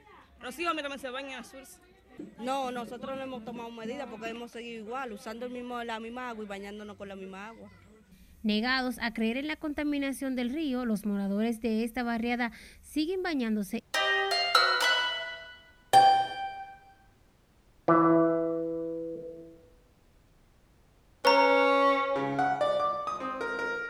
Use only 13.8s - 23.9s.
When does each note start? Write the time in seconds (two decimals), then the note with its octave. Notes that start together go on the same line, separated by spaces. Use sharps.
13.94 G4 D#5
14.31 F5
14.54 F#4 B4 E6 F6
14.80 E5 B5 F#6
15.93 G5
17.88 E3
21.25 C#4 B4 A#5
22.16 C#3
22.39 F#5
22.61 D5
22.80 D6
23.07 D#6
23.20 C4
23.41 A#4
23.59 A#4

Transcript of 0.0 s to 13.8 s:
Los hijos también se bañan en la Sursa. No, nosotros no hemos tomado medidas porque hemos seguido igual, usando el mismo, la misma agua y bañándonos con la misma agua. Negados a creer en la contaminación del río, los moradores de esta barriada siguen bañándose